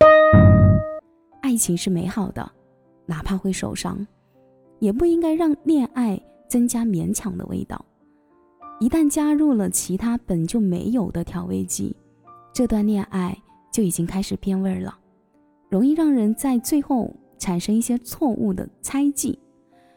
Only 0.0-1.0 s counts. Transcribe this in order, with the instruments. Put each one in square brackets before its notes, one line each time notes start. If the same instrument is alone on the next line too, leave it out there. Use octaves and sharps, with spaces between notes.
[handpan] D#5
[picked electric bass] G1 F#2 A2